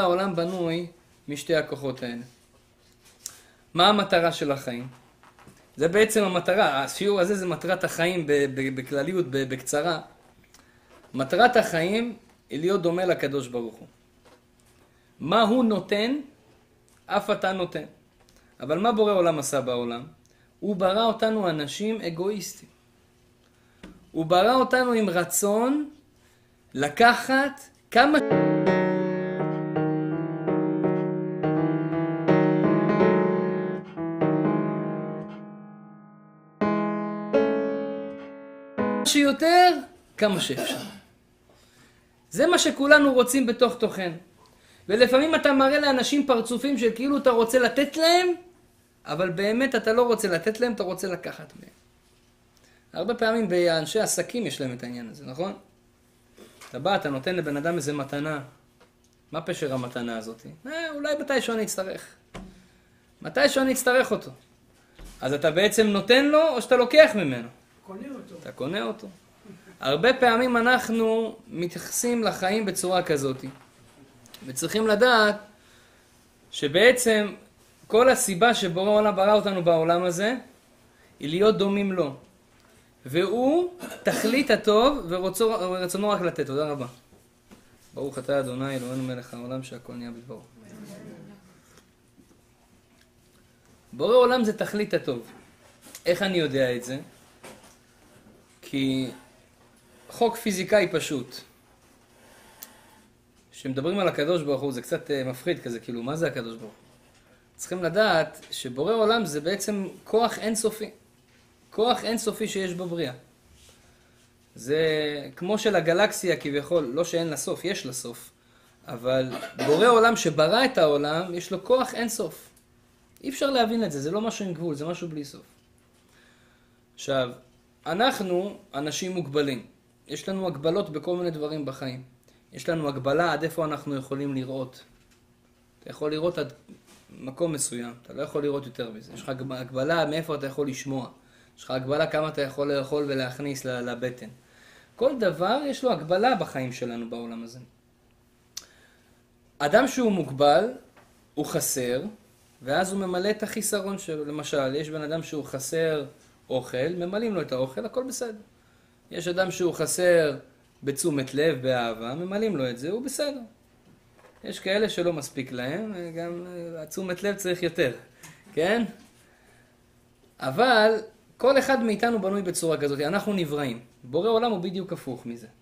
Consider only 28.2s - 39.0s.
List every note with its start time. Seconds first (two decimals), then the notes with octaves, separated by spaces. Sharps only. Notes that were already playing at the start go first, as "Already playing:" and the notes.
Already playing: A3 C#4
28.31 D#3 F#3
28.67 D#3 F#3
29.39 D#3 F#3
29.76 D#3
30.11 E3
30.47 D#3 F#3
30.84 D#3 F#3
31.43 D#3
31.57 E3
31.92 E3
32.28 D#3 F#3
32.64 E3 G#3
32.89 G#3
33.00 F#3 A3
33.97 E3
34.21 D#3 F#3
34.45 E3 G#3
36.61 E3 G#3
37.33 A3 C#4
38.78 G#3 B3